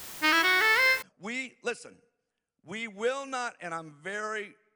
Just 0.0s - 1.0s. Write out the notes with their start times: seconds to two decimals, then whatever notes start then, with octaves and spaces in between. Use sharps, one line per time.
0.23 D#4
0.32 E4
0.43 F#4
0.61 A4
0.79 C5